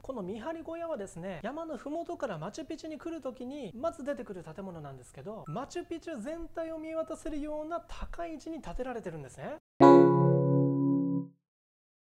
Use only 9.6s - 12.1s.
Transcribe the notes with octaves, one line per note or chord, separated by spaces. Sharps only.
C#3 F3 C#4 B4